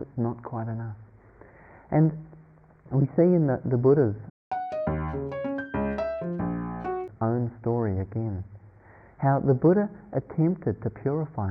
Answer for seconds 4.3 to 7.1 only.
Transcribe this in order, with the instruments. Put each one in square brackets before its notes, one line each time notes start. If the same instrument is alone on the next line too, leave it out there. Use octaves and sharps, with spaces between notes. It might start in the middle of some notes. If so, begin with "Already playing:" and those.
[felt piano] F#5
D#5
D#2
C#3
C#5
C#4
G6
C#2
E5
F3
A#1
F#4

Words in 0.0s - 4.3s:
it's not quite enough. And we see in the, the Buddha's